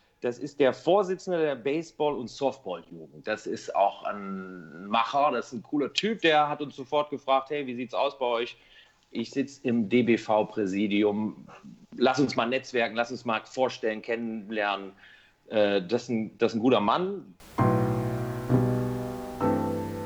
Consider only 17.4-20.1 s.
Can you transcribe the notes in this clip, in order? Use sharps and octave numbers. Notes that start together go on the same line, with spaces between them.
B1 A2 F#3 B3 C6
B1 B2 G3
G2 E3 A3 C4 E6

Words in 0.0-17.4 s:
Das ist der Vorsitzende der Baseball- und Softball-Jugend. Das ist auch ein Macher, das ist ein cooler Typ. Der hat uns sofort gefragt: Hey, wie sieht's aus bei euch? Ich sitze im DBV-Präsidium. Lass uns mal netzwerken, lass uns mal vorstellen, kennenlernen. Äh, das, ist ein, das ist ein guter Mann.